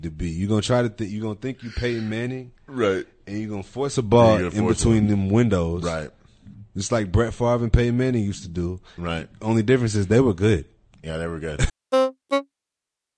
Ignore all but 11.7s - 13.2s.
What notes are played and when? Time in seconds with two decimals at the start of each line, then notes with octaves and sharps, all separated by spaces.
11.93 C4
12.32 C#4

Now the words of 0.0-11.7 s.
to be. You're gonna try to think. you're gonna think you Peyton Manning, right. and you're gonna force a ball in between them windows, Right. Just like Brett Favre and Peyton Manning used to do. Right. Only difference is they were good. Yeah, they were good.